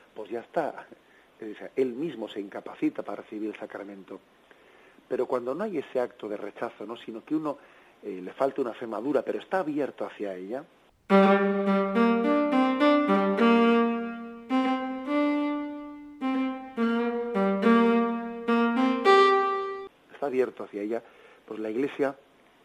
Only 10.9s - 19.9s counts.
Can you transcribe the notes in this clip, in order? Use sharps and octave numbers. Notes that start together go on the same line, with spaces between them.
G3
G3
A#3
D4
C4
D4
G3
A#3
C4
D4
C4
A#3
G3
A#3
A#3
C4
G4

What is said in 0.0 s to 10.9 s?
pues ya está. él mismo se incapacita para recibir el sacramento. Pero cuando no hay ese acto de rechazo, ¿no? sino que uno eh, le falta una fe madura, pero está abierto hacia ella,